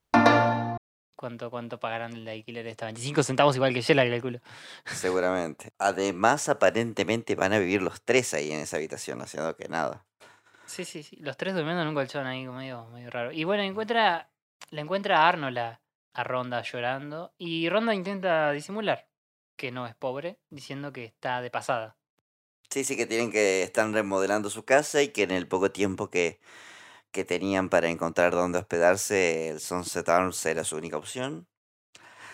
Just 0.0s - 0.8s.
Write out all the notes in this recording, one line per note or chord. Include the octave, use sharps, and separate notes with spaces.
A#2 D4 F4
D4 F4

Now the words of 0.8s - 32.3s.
Cuánto, cuánto pagarán el alquiler esta. 25 centavos igual que yo la calculo. Seguramente. Además, aparentemente van a vivir los tres ahí en esa habitación, haciendo que nada. Sí, sí, sí. Los tres durmiendo en un colchón ahí, como medio, medio raro. Y bueno, encuentra. Le encuentra a Arnold a, a Ronda llorando. Y Ronda intenta disimular que no es pobre, diciendo que está de pasada. Sí, sí, que tienen que están remodelando su casa y que en el poco tiempo que, que tenían para encontrar dónde hospedarse, el Sunset Arms era su única opción.